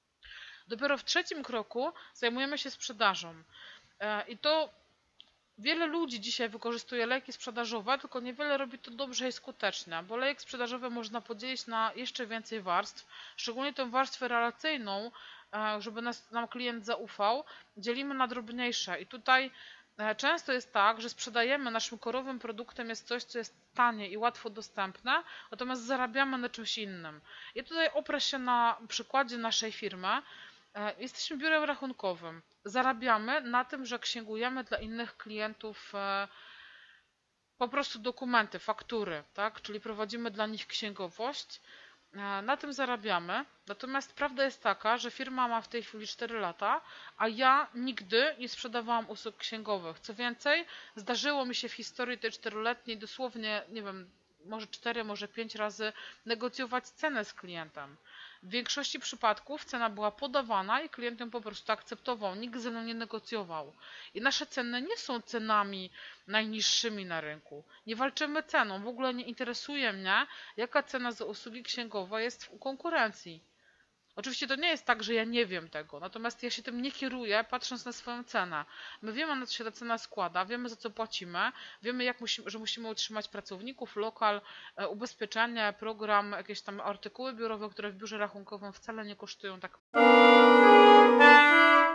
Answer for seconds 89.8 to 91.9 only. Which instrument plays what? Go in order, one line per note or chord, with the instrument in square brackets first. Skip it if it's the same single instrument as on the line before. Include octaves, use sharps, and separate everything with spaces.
[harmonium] B3 C#4 A#4 [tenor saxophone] D4 [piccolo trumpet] F5
[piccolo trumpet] G#4
[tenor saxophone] D4 [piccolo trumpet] A5
[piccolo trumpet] E4